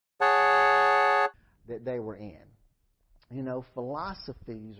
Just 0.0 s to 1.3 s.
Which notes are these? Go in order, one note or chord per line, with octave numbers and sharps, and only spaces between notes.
G#4 C#5 F#5 A5